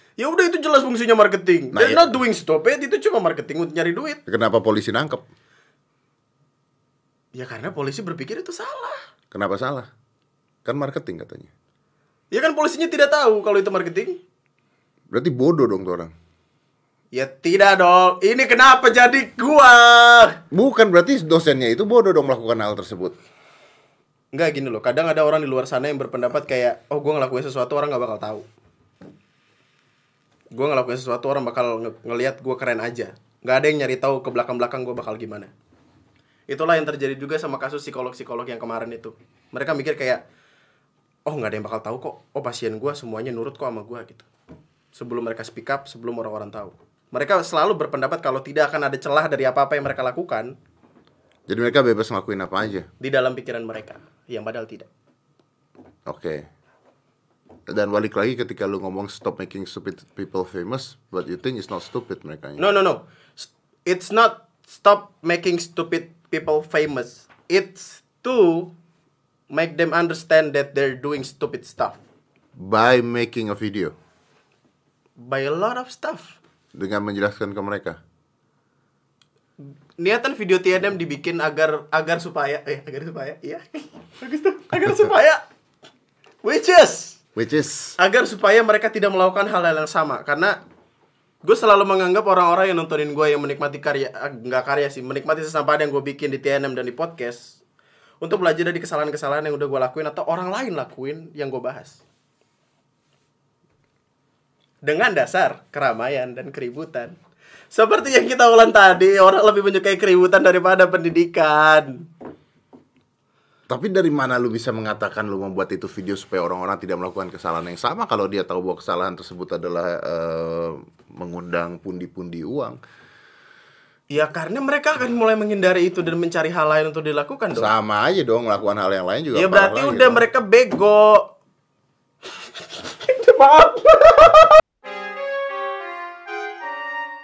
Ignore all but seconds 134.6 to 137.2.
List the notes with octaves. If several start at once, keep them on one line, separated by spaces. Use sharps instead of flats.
G3 C4 G#4
C#5
C#4 G4 C#5
F4
F4 G#4 F#5 G5
C#4 D4 A#5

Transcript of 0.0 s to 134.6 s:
Ya udah itu jelas fungsinya marketing. Nah, They're iya. not doing stupid, itu cuma marketing untuk nyari duit. Kenapa polisi nangkep? Ya karena polisi berpikir itu salah. Kenapa salah? Kan marketing katanya. Ya kan polisinya tidak tahu kalau itu marketing. Berarti bodoh dong tuh orang. Ya tidak dong. Ini kenapa jadi gua? Bukan berarti dosennya itu bodoh dong melakukan hal tersebut. Enggak gini loh. Kadang ada orang di luar sana yang berpendapat kayak, oh gua ngelakuin sesuatu orang nggak bakal tahu. Gua ngelakuin sesuatu orang bakal nge- ngelihat gua keren aja. Nggak ada yang nyari tahu ke belakang-belakang gua bakal gimana. Itulah yang terjadi juga sama kasus psikolog-psikolog yang kemarin itu. Mereka mikir kayak, oh nggak ada yang bakal tahu kok. Oh pasien gua semuanya nurut kok sama gua gitu. Sebelum mereka speak up, sebelum orang-orang tahu. Mereka selalu berpendapat kalau tidak akan ada celah dari apa-apa yang mereka lakukan Jadi mereka bebas ngelakuin apa aja. di dalam pikiran mereka. Yang padahal tidak. Oke. Dan balik lagi ketika lu ngomong stop making stupid people famous, but you think it's not stupid mereka. No, no, no. It's not stop making stupid people famous. It's to make them understand that they're doing stupid stuff By making a video by a lot of stuff. dengan menjelaskan ke mereka. Niatan video TNM dibikin agar agar supaya eh agar supaya iya bagus tuh agar supaya which is Which is agar supaya mereka tidak melakukan hal-hal yang sama karena gue selalu menganggap orang-orang yang nontonin gue yang menikmati karya eh, nggak karya sih menikmati sesampaian yang gue bikin di TNM dan di podcast untuk belajar dari kesalahan-kesalahan yang udah gue lakuin atau orang lain lakuin yang gue bahas. Dengan dasar keramaian dan keributan. Seperti yang kita ulang tadi orang lebih menyukai keributan daripada pendidikan Tapi dari mana lu bisa mengatakan lu membuat itu video supaya orang-orang tidak melakukan kesalahan yang sama kalau dia tahu bahwa kesalahan tersebut adalah eh, mengundang pundi-pundi uang? ya karena mereka akan mulai menghindari itu dan mencari hal lain untuk dilakukan dong Sama aja dong melakukan hal yang lain juga. Ya berarti lagi udah dong. mereka bego. Maaf.